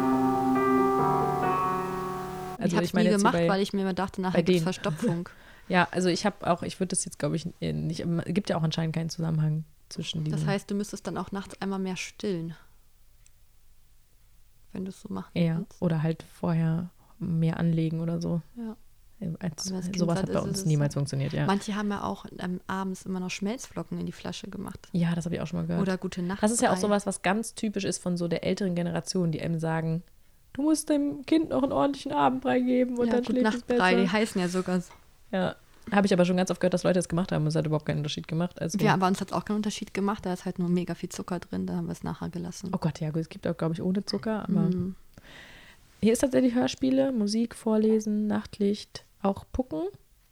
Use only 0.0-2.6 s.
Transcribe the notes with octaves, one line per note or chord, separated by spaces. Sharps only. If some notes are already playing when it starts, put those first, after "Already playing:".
Already playing: C3 F#3 G4
C3
C3
C3 G4
F#3
D2
D2
F#3 F#4